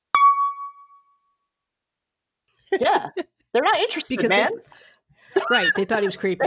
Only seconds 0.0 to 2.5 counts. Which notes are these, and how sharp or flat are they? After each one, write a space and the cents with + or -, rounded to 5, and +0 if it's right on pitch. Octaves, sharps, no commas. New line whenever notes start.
C#6 +25